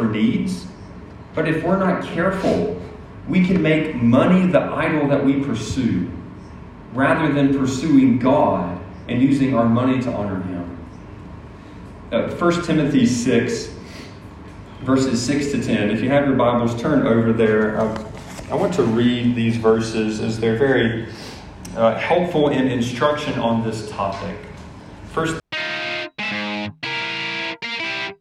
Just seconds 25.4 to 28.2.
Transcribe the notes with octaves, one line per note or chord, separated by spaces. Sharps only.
D#4 F4
G#3 E5
G#2
E4 A#4
A#4 F5
G3 E4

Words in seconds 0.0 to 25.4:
needs, but if we're not careful, we can make money the idol that we pursue rather than pursuing God and using our money to honor Him. Uh, 1 Timothy 6, verses 6 to 10. If you have your Bibles, turn over there. Uh, I want to read these verses as they're very uh, helpful in instruction on this topic. First,